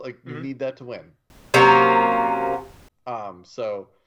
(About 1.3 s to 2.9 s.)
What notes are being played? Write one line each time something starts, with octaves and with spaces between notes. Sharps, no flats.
C3 F#3 A#3 C#4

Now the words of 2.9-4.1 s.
Um, so